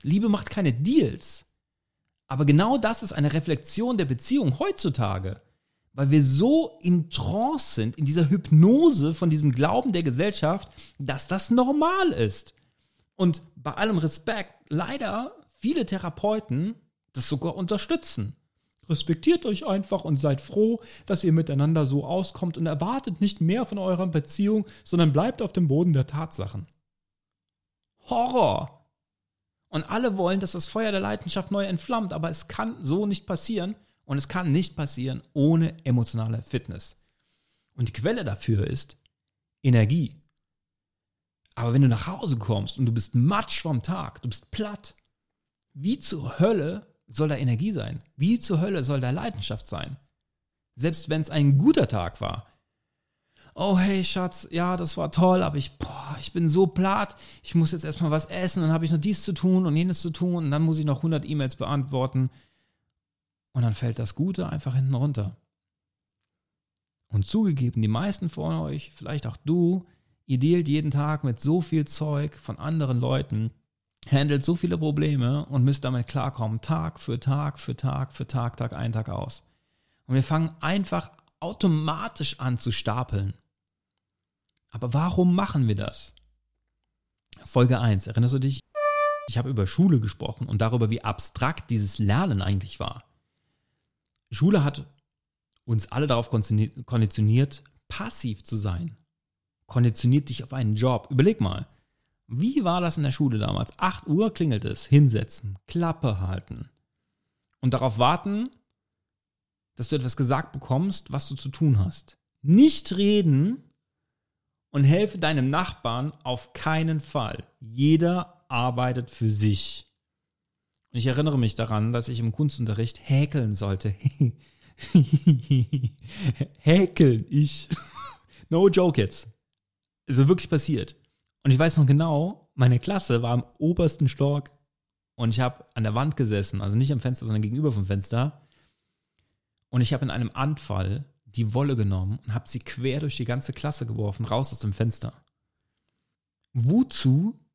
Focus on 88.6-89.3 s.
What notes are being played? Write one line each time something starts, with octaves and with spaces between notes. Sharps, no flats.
D5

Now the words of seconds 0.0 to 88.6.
Liebe macht keine Deals. Aber genau das ist eine Reflexion der Beziehung heutzutage. Weil wir so in Trance sind, in dieser Hypnose von diesem Glauben der Gesellschaft, dass das normal ist. Und bei allem Respekt, leider viele Therapeuten das sogar unterstützen. Respektiert euch einfach und seid froh, dass ihr miteinander so auskommt und erwartet nicht mehr von eurer Beziehung, sondern bleibt auf dem Boden der Tatsachen. Horror! Und alle wollen, dass das Feuer der Leidenschaft neu entflammt, aber es kann so nicht passieren und es kann nicht passieren ohne emotionale Fitness. Und die Quelle dafür ist Energie. Aber wenn du nach Hause kommst und du bist matsch vom Tag, du bist platt, wie zur Hölle soll da Energie sein? Wie zur Hölle soll da Leidenschaft sein? Selbst wenn es ein guter Tag war. Oh hey Schatz, ja, das war toll, aber ich, boah, ich bin so platt. Ich muss jetzt erstmal was essen, dann habe ich noch dies zu tun und jenes zu tun und dann muss ich noch 100 E-Mails beantworten. Und dann fällt das Gute einfach hinten runter. Und zugegeben, die meisten von euch, vielleicht auch du, Ihr dealt jeden Tag mit so viel Zeug von anderen Leuten, handelt so viele Probleme und müsst damit klarkommen, Tag für Tag für Tag für Tag, Tag ein, Tag aus. Und wir fangen einfach automatisch an zu stapeln. Aber warum machen wir das? Folge 1, erinnerst du dich?